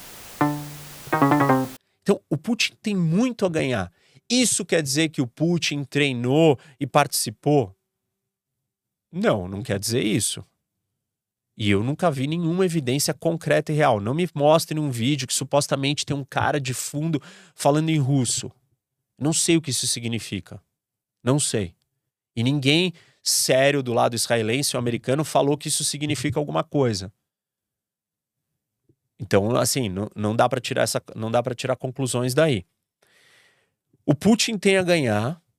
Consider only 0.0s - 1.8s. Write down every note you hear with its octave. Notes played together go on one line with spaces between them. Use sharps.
D3 D4
D#3 D#4
C#3 C#4
D3 D4
C#3 C#4
C3 C4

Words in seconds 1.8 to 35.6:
Então, o Putin tem muito a ganhar. Isso quer dizer que o Putin treinou e participou? Não, não quer dizer isso. E eu nunca vi nenhuma evidência concreta e real. Não me mostrem um vídeo que supostamente tem um cara de fundo falando em russo. Não sei o que isso significa. Não sei. E ninguém sério do lado israelense ou americano falou que isso significa alguma coisa. Então, assim, não, não dá para tirar essa, não dá para tirar conclusões daí. O Putin tem a ganhar